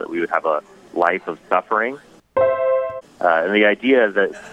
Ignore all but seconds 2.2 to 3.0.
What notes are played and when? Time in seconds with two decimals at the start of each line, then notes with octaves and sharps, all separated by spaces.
2.37 C5 E5